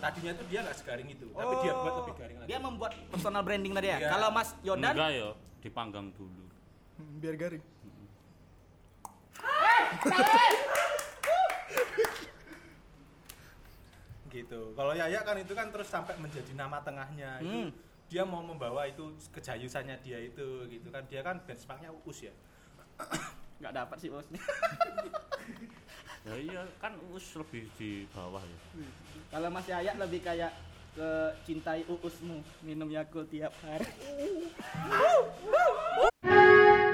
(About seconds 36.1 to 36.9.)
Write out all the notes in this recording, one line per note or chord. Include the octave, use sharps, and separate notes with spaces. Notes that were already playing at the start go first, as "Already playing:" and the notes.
F#4 G#4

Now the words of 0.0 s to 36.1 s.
Tadinya tuh dia nggak segaring itu, tapi dia buat lebih garing lagi. Dia membuat personal branding tadi ya. Iya. Kalau Mas Yodan Enggak ya, dipanggang dulu. Hmm, Biar garing. gitu. Kalau Yaya kan itu kan terus sampai menjadi nama tengahnya. Itu Hmm. dia mau membawa itu kejayusannya dia itu gitu kan. Dia kan benchmarknya Uus ya. nggak dapat sih bos. Ya iya, kan us lebih di bawah ya. Kalau Mas Yaya lebih kayak ke cintai uusmu minum Yakult tiap hari.